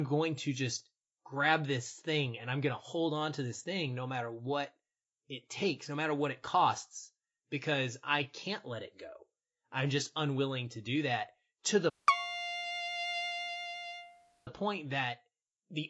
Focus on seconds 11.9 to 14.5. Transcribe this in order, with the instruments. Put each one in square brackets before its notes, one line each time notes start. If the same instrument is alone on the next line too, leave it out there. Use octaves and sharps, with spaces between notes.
[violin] F5 [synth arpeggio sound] C#6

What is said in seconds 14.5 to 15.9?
point that the